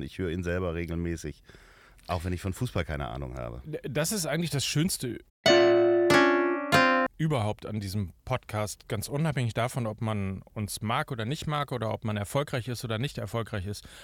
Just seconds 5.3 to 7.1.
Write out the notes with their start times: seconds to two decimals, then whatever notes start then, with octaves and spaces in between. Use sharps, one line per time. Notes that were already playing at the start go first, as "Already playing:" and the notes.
5.46 F4 D5 E5 F#5
6.10 C#4 D4
6.72 C4 F4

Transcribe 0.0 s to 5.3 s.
Ich höre ihn selber regelmäßig, auch wenn ich von Fußball keine Ahnung habe. Das ist eigentlich das Schönste